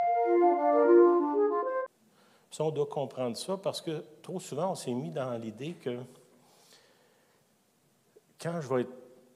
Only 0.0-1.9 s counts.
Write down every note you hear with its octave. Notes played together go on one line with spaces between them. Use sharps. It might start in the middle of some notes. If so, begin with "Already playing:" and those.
Already playing: F5
A#4
F4
D4
D4
A#4
F4
D4
D4
G#4
F4
C5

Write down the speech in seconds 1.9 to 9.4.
Ça, on doit comprendre ça parce que trop souvent, on s'est mis dans l'idée que quand je vais être